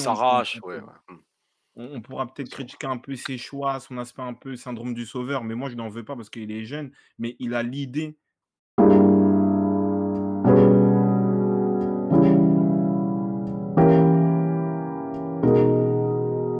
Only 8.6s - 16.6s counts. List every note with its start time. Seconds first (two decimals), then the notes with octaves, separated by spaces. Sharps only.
8.78 G2 G3 A#3 E4 G#4
10.44 B2 G3 C#4 G#4 B4
12.10 C#3 E3 G3 C#4 E4
13.77 E3 A#3 C#4 G4 A#4
15.43 B2 G#3 D#4 A#4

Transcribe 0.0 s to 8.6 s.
Il s'arrache, ouais, mmh. On, pourra peut-être critiquer un peu ses choix, son aspect un peu syndrome du sauveur, mais moi, je n'en veux pas parce qu'il est jeune. Mais il a l'idée